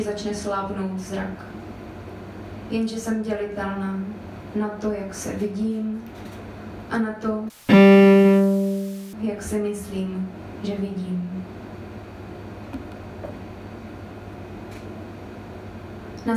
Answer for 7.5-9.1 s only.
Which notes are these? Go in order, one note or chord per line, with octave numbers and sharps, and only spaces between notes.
G3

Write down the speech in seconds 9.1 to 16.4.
jak si myslím, že vidím. Na